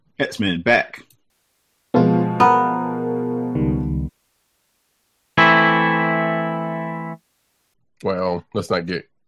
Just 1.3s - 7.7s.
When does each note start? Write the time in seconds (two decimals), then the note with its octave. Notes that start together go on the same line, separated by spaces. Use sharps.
1.94 B2 F3 G#3 B3 F4
2.40 B3 A#4
3.55 C#2 D#3 G3
5.38 E3 A3 C4 E4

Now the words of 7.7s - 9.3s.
Well, let's not get